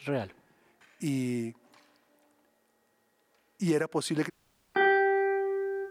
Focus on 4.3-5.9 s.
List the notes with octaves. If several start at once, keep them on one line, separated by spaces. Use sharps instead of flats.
G4